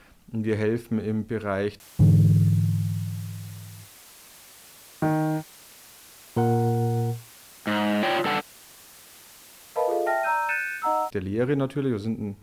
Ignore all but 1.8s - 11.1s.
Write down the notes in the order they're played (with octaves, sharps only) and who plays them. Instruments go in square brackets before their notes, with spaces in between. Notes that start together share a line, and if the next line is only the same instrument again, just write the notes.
[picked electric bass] G#2 D3 E3
[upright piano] D#3
[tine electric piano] A#2 A#4 F#5
[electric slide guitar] G#2
F4 C#5 D5 G5
G2 A4 F#5
[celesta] A#4 B4 D#5 F5 A5 B5
F4 G#4 A4 D#5 F5
E5 G5 A5 F6 A#6
D5 A#5 E6 G6 D#7
F#6 G6 A6 C#7 D#7 E7
D#4 D#5 F#5 A#5 E6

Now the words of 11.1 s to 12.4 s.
der Lehre natürlich. Wir sind ein